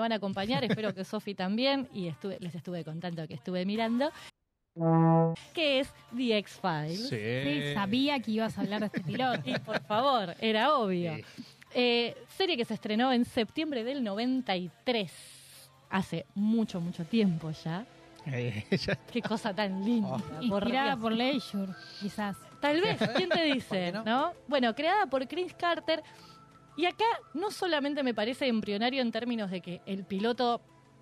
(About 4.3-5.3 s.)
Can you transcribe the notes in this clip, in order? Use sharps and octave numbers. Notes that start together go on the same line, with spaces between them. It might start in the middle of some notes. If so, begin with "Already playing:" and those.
E3